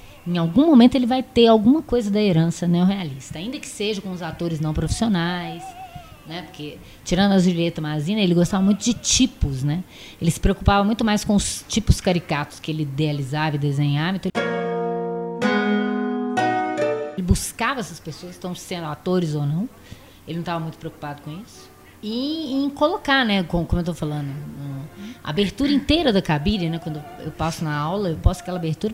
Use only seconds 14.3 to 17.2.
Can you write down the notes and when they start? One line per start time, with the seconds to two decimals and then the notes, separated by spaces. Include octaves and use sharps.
14.35 F3 A#3 C#5
15.42 G#3 B3
16.37 D#4 F#4
16.77 A4 D5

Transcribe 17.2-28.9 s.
ele buscava essas pessoas estão sendo atores ou não. Ele não estava muito preocupado com isso. E em colocar, né, como, eu estou falando, a abertura inteira da cabine, né, quando eu passo na aula, eu posto aquela abertura,